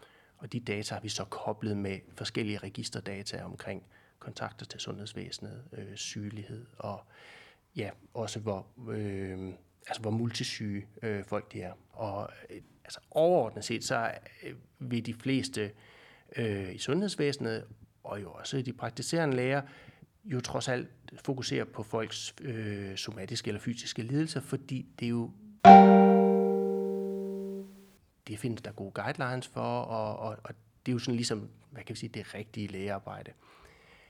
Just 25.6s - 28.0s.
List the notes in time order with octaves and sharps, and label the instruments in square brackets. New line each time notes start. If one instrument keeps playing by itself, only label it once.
[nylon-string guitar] G3 A#4 [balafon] F5 G5